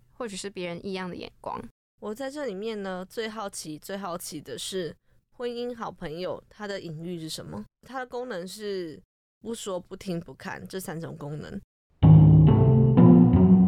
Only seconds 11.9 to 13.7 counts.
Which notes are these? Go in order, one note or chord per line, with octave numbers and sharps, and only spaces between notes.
C#2 G#2 D#3 C#4
G#1 C3 A3
A#2 F3 B3
F2 F#3